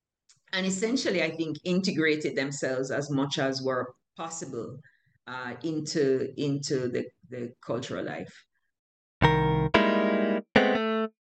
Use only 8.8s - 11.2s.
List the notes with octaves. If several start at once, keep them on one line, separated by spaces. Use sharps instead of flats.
C2 D#3 A#4
G3 G#3 A#3 D#4 E4
G#3 A3 B3 C4
A3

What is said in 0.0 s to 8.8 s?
and essentially, I think integrated themselves as much as were possible uh, into into the, the cultural life.